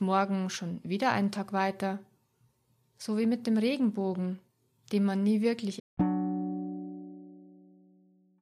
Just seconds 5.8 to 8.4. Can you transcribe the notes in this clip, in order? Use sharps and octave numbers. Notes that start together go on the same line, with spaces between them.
F#3 D4